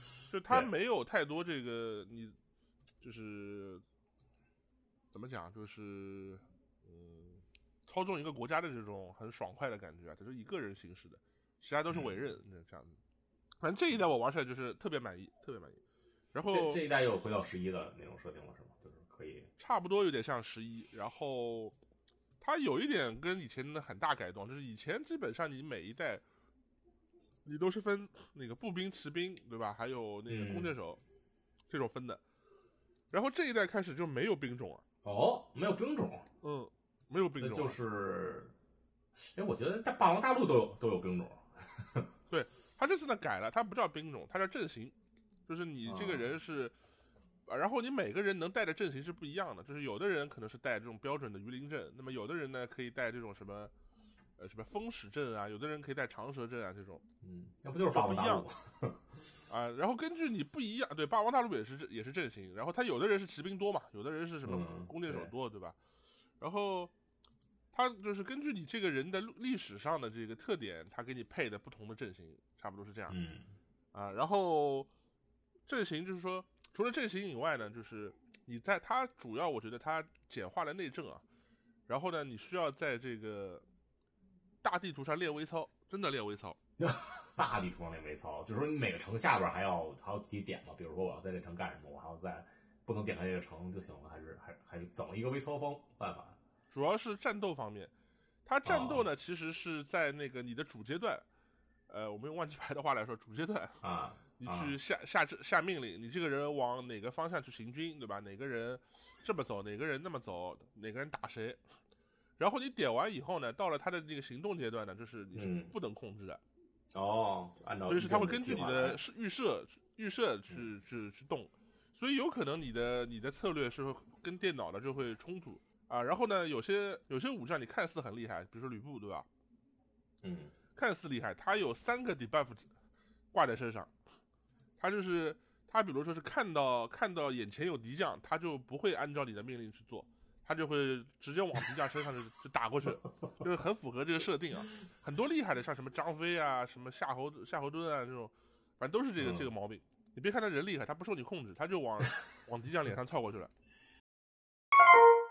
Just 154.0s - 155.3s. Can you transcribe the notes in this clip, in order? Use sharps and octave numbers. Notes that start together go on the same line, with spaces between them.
C#6
F5
C6
A#4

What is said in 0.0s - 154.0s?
就它没有太多这个你就是怎么讲，就是嗯，操纵一个国家的这种很爽快的感觉啊，它是以个人形式的，其他都是委任那这样子。反正这一代我玩起来就是特别满意，特别满意。然后这这一代又回到十一的那种设定了，是吗？就是可以差不多有点像十一，然后它有一点跟以前的很大改动，就是以前基本上你每一代你都是分那个步兵、骑兵，对吧？还有那个嗯弓箭手、这种分的，然后这一代开始就没有兵种了，哦，没有兵种，嗯，没有兵种，就是，哎，我觉得在霸王大陆都有都有兵种，他这次呢改了，他不叫兵种，他叫阵型，就是你这个人是。啊然后你每个人能带的阵型是不一样的，就是有的人可能是带这种标准的鱼鳞阵，那么有的人呢可以带这种什么，呃什么风使阵啊，有的人可以带长蛇阵啊这种嗯，那不就是霸王大陆吗？啊。然后根据你不一样，对霸王大陆也是也是阵型，然后他有的人是骑兵多嘛，有的人是什么嗯弓箭手多，对吧？然后他就是根据你这个人的历史上的这个特点，他给你配的不同的阵型，差不多是这样。嗯啊，然后阵型就是说，除了阵型以外呢，就是你在它主要，我觉得它简化了内政啊，然后呢，你需要在这个大地图上练微操，真的练微操。大地图上练微操，就是说你每个城下边还要还要自己点嘛，比如说我要在这城干什么，我还要在不能点开这个城就行了，还是还还是怎么一个微操方办法？主要是战斗方面，它战哦斗呢，其实是在那个你的主阶段，呃，我们用万智牌的话来说，主阶段，啊，你啊。去下下指下命令，你这个人往哪个方向去行军，对吧？哪个人这么走，哪个人那么走，哪个人打谁？然后你点完以后呢，到了他的这个行动阶段呢，就是你是嗯。不能控制的，哦，按照所以是他会根据你的是预设预设去去去动，所以有可能你的你的策略是跟电脑的就会冲突啊。然后呢，有些有些武将你看似很厉害，比如说吕布，对吧？嗯 看似厉害，他有三个 debuff 挂在身上，他就是他，比如说是看到看到眼前有敌将，他就不会按照你的命令去做，他就会直接往敌将身上就就打过去，就是很符合这个设定啊。很多厉害的，像什么张飞啊、什么夏侯夏侯惇啊这种，反正都是这个、嗯这个毛病。你别看他人厉害，他不受你控制，他就往往敌将脸上操过去了。